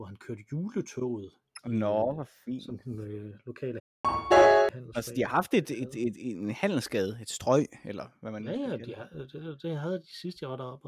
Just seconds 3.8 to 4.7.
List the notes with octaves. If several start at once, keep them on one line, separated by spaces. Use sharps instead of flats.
C#6
F#4 G#4 C#5 E5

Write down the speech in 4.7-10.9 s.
handelsdag. Altså, de har haft et, et, et, en handelsgade, et strøg, eller hvad man Ja, ja, de har, det, det havde de sidste, jeg var deroppe,